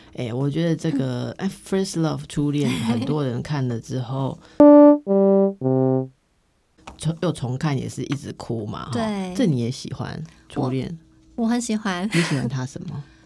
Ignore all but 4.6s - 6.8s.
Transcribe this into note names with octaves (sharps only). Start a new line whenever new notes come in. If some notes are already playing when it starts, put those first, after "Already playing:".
Already playing: D4
G3
C3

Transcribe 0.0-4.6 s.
哎，我觉得这个《First Love》初恋，很多人看了之后